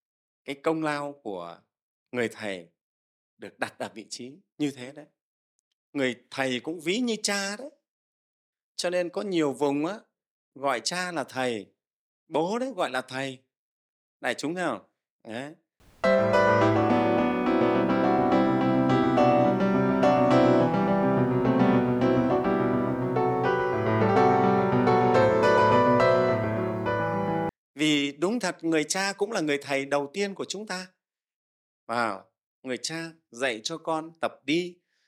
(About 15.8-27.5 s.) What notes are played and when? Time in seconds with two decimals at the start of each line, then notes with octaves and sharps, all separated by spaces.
16.04 G3 C5 E5
16.18 A2
16.32 A2 B4 D5
16.47 A2
16.61 A2 E4 G4
16.75 A2 D4 F#4
16.89 F#3 B3 D4
17.04 F#3
17.17 F#3 B3 D4
17.33 F#3
17.46 F#3 C4 E4
17.61 B2 B3 D4
17.74 G3 C4 E4
17.89 G3 C4 E4
18.03 G3 D4 F#4
18.18 B2
18.32 G3 C4 E4
18.46 C3
18.60 G3 C4 E4
18.75 C3
18.89 B2 E4 G4
19.03 B2
19.17 B2 D4 F#4
19.31 F#3
19.45 G3
19.60 G3
19.74 C3
19.89 C3
20.02 F#3 D4 F#4
20.17 B2
20.31 B2 C4 E4
20.45 F#3
20.60 E3
20.74 G3
20.87 G3
21.03 C3
21.17 B2
21.31 F#3
21.45 F#3 A3 C4
21.59 B2 G3 B3
21.73 B2
21.88 B2
22.01 F#3 C4 E4
22.17 B2
22.30 B2 D4 F#4
22.44 G3 E4 G4
22.59 B2
22.73 B2
22.87 C3
23.01 F#3
23.16 F#3 F#4 A4
23.30 F#3
23.44 F#3 G4 B4
23.59 F#3
23.73 A2
23.86 A2
24.00 G3 A4
24.09 G4
24.15 C3 F#4 A4
24.29 C3
24.43 G3
24.58 F#3
24.72 B2
24.87 F#3 F#4 A4
25.01 F#3
25.14 A2 A4 C5
25.29 A2
25.43 F#3 B4 D5
25.57 A2 B4 D5
25.71 B2 B4 D5
25.86 B2
26.00 F#3 C5 E5
26.14 F#3
26.28 A2
26.43 A2
26.57 F#3
26.71 F#3
26.86 A2 B4 D5
27.00 E3
27.14 G3
27.28 E3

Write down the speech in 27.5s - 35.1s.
vì đúng thật người cha cũng là người thầy đầu tiên của chúng ta. Vào, người cha dạy cho con tập đi.